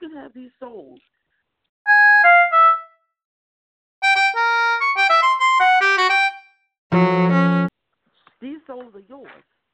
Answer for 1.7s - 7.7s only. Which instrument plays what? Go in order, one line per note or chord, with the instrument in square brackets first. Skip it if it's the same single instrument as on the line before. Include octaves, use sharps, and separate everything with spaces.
[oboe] G#5
F5
E5
[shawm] G5
G5
A#4
C#6
G5
E5
C6
C6
F#5
G4
F#4
G5
[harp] F3 F4 A4 [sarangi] F#3
[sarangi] C#4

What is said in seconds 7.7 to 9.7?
These souls are yours